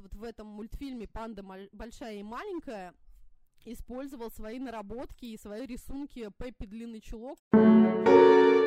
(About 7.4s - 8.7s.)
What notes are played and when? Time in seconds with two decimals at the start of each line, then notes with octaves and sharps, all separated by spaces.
7.53 F#3 A3
8.06 C#4 F#4 A4 A#4 D5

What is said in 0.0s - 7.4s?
вот в этом мультфильме «Панда большая и маленькая», использовал свои наработки и свои рисунки Пеппи Длинный Чулок,